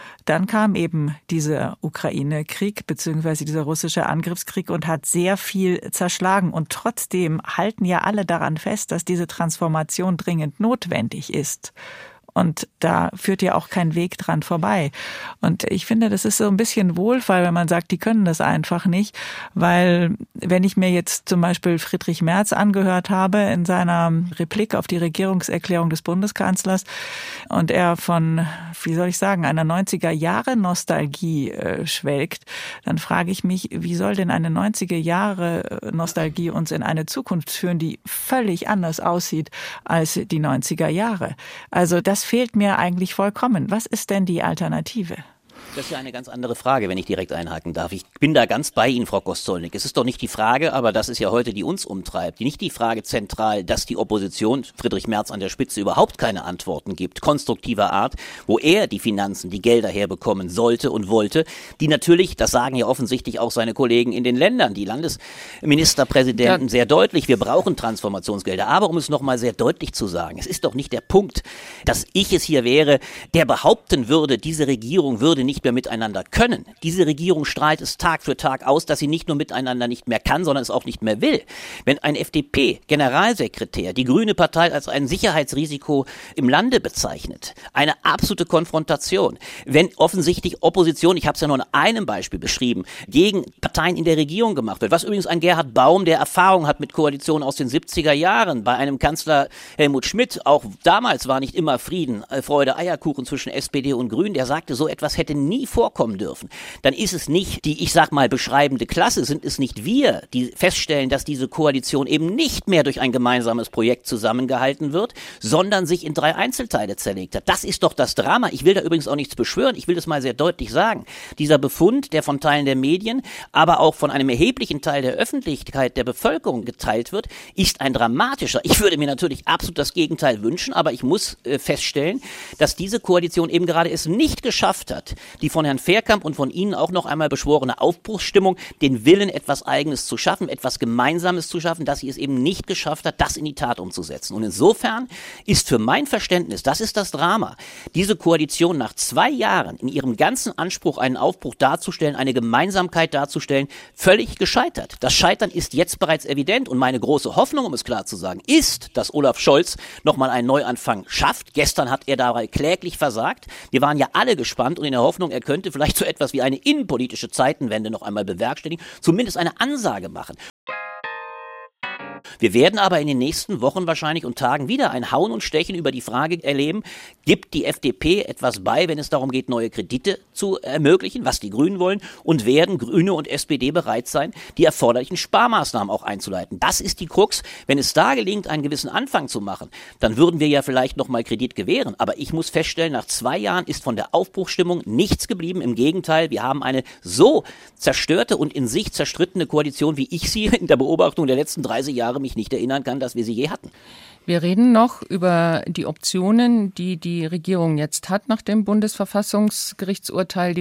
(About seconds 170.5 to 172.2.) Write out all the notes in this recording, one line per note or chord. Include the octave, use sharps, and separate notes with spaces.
C5 D#5 F5 G#5
A#4 C5 D#5 A5
F#3 G3 B3 F#4
G2 C#3 A#3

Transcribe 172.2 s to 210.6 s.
Wir werden aber in den nächsten Wochen wahrscheinlich und Tagen wieder ein Hauen und Stechen über die Frage erleben, gibt die FDP etwas bei, wenn es darum geht, neue Kredite zu ermöglichen, was die Grünen wollen, und werden Grüne und SPD bereit sein, die erforderlichen Sparmaßnahmen auch einzuleiten. Das ist die Krux. Wenn es da gelingt, einen gewissen Anfang zu machen, dann würden wir ja vielleicht noch mal Kredit gewähren. Aber ich muss feststellen, nach zwei Jahren ist von der Aufbruchstimmung nichts geblieben. Im Gegenteil, wir haben eine so zerstörte und in sich zerstrittene Koalition, wie ich sie in der Beobachtung der letzten 30 Jahre mich nicht erinnern kann, dass wir sie je hatten. Wir reden noch über die Optionen, die die Regierung jetzt hat nach dem Bundesverfassungsgerichtsurteil, die